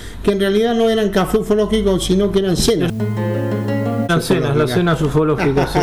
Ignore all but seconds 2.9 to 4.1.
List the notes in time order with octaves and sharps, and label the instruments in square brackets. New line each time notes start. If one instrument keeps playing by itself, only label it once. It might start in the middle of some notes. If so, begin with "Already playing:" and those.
Already playing: [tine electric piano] A2 A3
[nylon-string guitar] G#3
F3
C#4
G#3
C#4
A#3